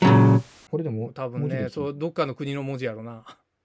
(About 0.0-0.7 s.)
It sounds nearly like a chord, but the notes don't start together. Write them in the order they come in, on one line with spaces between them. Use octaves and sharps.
F#3 C#3 A#2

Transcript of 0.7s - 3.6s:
これでも多分ね、そう、どっかの国の文字やろな。